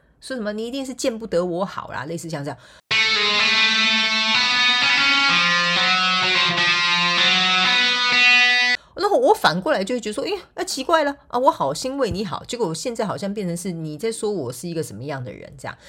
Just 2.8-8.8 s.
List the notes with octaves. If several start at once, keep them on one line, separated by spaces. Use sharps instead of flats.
A3
G#3
A3
B3
C#4
B3
C#4
F3
F#3
F#3
F3
F3
F#3
B3
B3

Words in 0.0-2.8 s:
说什么？你一定是见不得我好啦，类似像这样。